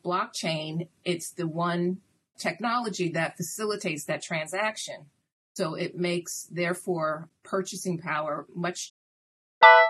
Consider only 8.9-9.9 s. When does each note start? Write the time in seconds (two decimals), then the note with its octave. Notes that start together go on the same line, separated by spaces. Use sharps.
9.63 B4 E5 A5 D6